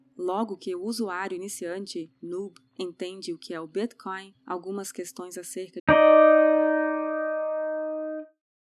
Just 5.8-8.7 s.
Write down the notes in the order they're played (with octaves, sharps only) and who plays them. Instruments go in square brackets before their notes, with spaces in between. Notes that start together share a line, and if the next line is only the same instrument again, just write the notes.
[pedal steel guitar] D#4 D5 D#5